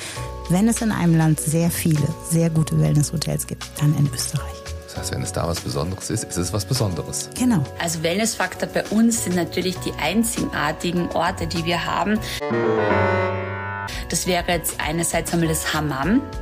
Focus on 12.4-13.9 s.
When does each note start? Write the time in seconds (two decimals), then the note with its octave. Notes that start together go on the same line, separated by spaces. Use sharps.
12.41 D3
12.50 A#2 D#3
12.63 A2 E3
12.77 G#2 F3
12.90 G2 F#3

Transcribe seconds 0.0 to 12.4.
Wenn es in einem Land sehr viele, sehr gute Wellnesshotels gibt, dann in Österreich. Das heißt, wenn es da was Besonderes ist, ist es was Besonderes. Genau. Also Wellnessfaktor bei uns sind natürlich die einzigartigen Orte, die wir haben.